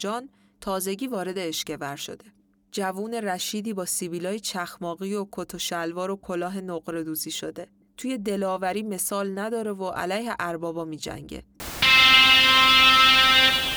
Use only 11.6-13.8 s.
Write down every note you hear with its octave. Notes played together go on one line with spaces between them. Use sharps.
C4 C5